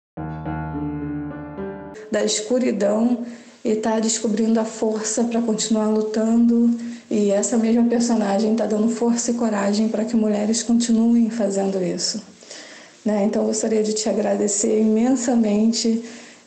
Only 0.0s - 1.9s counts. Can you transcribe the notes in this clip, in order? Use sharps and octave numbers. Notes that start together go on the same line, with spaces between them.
D#2
D#2
D3
D3
D4
G3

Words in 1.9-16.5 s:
da escuridão e está descobrindo a força para continuar lutando. E essa mesma personagem está dando força e coragem para que mulheres continuem fazendo isso. Né? Então, gostaria de te agradecer imensamente.